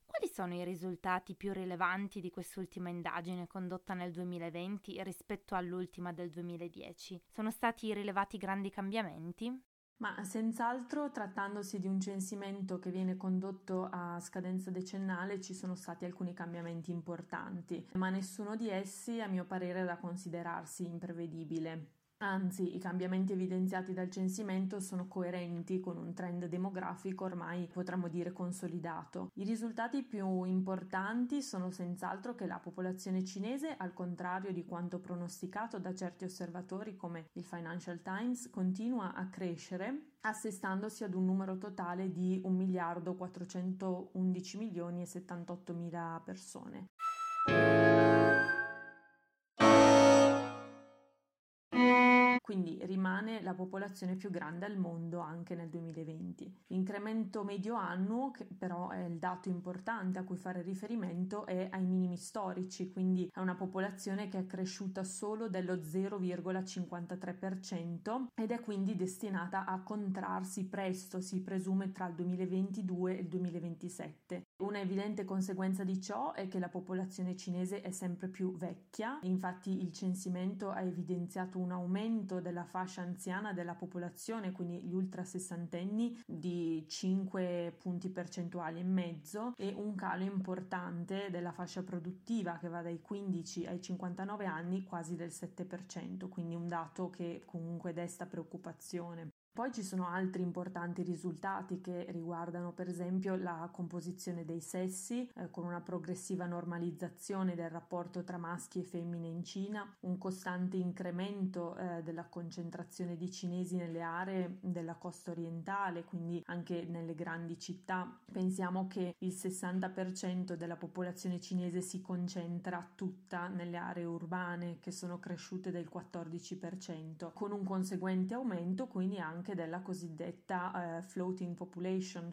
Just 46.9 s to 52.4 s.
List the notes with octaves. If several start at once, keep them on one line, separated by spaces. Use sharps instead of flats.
E6
A2 E3 A3 C#4 F4 G#4 G#6
G6
A2 A#3 B3 C#4 D#4
B3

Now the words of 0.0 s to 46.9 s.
Quali sono i risultati più rilevanti di quest'ultima indagine condotta nel 2020 rispetto all'ultima del 2010? Sono stati rilevati grandi cambiamenti? Ma senz'altro, trattandosi di un censimento che viene condotto a scadenza decennale, ci sono stati alcuni cambiamenti importanti, ma nessuno di essi, a mio parere, è da considerarsi imprevedibile. Anzi, i cambiamenti evidenziati dal censimento sono coerenti con un trend demografico ormai potremmo dire consolidato. I risultati più importanti sono senz'altro che la popolazione cinese, al contrario di quanto pronosticato da certi osservatori come il Financial Times, continua a crescere assestandosi ad un numero totale di 1 miliardo 411 milioni e 78 mila persone.